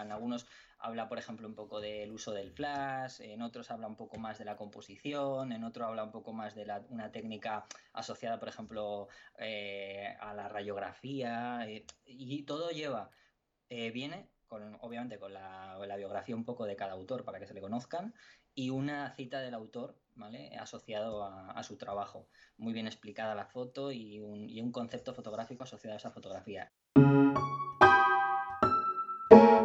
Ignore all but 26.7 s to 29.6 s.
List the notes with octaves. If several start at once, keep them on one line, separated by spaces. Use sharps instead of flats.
C#3
C#6
G5 B5 C#6 D#6 G6
E6
A3 A#3 A4 A#4 C#5 G#5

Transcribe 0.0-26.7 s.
En algunos habla por ejemplo un poco del uso del flash en otros habla un poco más de la composición en otro habla un poco más de la, una técnica asociada por ejemplo eh, a la radiografía eh, y todo lleva eh, viene con, obviamente con la, biografía un poco de cada autor para que se le conozcan y una cita del autor ¿vale? asociado a, su trabajo. Muy bien explicada la foto y un, concepto fotográfico asociado a esa fotografía.